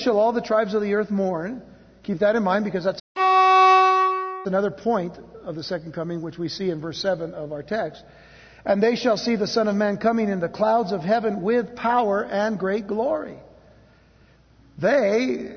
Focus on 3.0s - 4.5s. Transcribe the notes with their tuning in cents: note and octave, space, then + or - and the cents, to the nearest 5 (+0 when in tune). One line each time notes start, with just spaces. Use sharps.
F#4 +30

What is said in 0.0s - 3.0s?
shall all the tribes of the earth mourn. Keep that in mind because that's